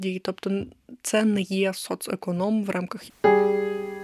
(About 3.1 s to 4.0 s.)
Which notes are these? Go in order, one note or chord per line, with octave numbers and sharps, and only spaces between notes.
G3 G#4